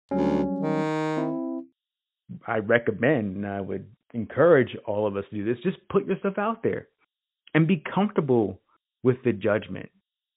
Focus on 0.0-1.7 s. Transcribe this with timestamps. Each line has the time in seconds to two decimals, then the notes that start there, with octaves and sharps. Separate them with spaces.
0.11 D2 F#3 G3 C#4
0.60 D#3
1.17 C4 E4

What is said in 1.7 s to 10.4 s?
I recommend and I would encourage all of us to do this. Just put yourself out there and be comfortable with the judgment.